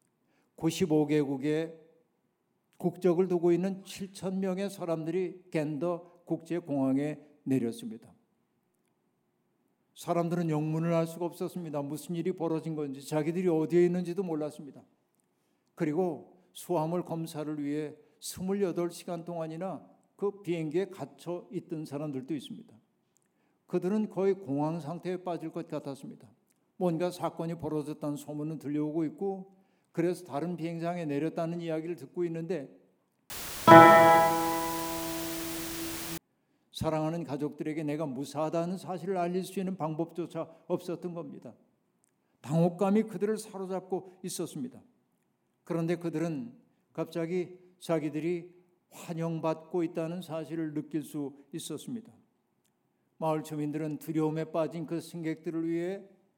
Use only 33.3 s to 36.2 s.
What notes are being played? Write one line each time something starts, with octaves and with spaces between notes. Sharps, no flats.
E3 E4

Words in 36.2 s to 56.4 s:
사랑하는 가족들에게 내가 무사하다는 사실을 알릴 수 있는 방법조차 없었던 겁니다. 당혹감이 그들을 사로잡고 있었습니다. 그런데 그들은 갑자기 자기들이 환영받고 있다는 사실을 느낄 수 있었습니다. 마을 주민들은 두려움에 빠진 그 승객들을 위해